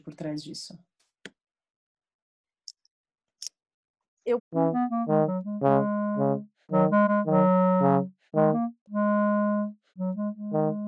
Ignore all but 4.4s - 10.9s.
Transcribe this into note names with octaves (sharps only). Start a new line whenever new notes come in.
E3 C#4
B3
A#3
D#3 G#3
F#3
G#3
C#3 G#3
C#3
D#3 F#3
G#3
G#3
D#3 F#3
C#3
D#3 G#3
A#3
G#3
F#3
G#3
G#3
D#3